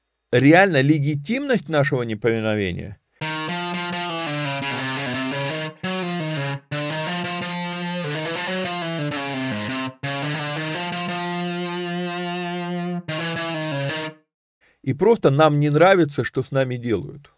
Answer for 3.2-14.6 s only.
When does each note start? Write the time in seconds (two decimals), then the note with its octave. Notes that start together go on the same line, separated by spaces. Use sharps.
3.22 D#3
3.49 F3
3.74 F3
3.92 F3
4.09 E3
4.26 D3
4.45 C#3
4.62 C#3
4.70 B2
4.79 C3
4.97 C#3
5.06 B2
5.14 C3
5.31 C#3
5.49 D#3
5.84 F#3
6.02 F3
6.20 D#3
6.37 C#3
6.72 D3
6.90 D#3
7.07 F3
7.24 F3
7.42 F3
8.04 D3
8.15 D#3
8.25 E3
8.35 F3
8.47 F#3
8.65 F3
8.82 E3
8.99 D3
9.11 D3
9.16 C#3
9.33 C3
9.51 G#2
9.69 C3
10.04 C#3
10.22 D3
10.34 D#3
10.39 D3
10.56 D#3
10.75 F3
10.92 F3
11.08 F3
13.09 D#3
13.19 E3
13.36 E3
13.54 D#3
13.71 C#3
13.89 D#3